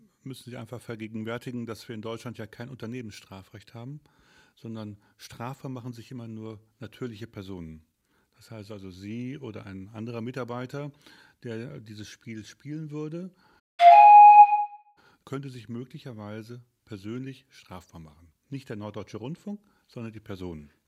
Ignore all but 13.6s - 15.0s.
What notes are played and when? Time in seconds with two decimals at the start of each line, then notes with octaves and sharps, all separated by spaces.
13.79 F5
13.90 G#5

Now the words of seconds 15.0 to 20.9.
könnte sich möglicherweise persönlich strafbar machen. Nicht der Norddeutsche Rundfunk, sondern die Personen.